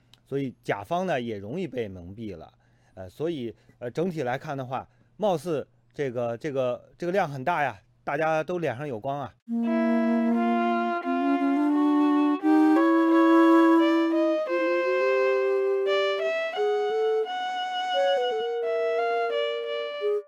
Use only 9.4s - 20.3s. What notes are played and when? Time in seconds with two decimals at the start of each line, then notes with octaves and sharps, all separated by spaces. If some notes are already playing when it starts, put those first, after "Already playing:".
9.48 A#3
9.66 E4
10.35 F4
11.05 C4 F4
11.21 C#4
11.39 C#4
11.57 D4
11.73 F#4
12.43 D#4 G4
12.76 E4 C#5
13.11 C#5
13.80 D5
14.15 D#5
14.49 F4 C5
14.60 E4
14.67 F4
14.84 F#4
15.01 G4
15.87 D5
16.22 E5
16.57 G#4 F#5
16.91 A4
17.26 F#5
17.94 C#5
18.18 B4
18.32 A4
18.41 A#4
18.64 E5
18.98 F5
19.33 D5
19.67 D5
20.02 G#4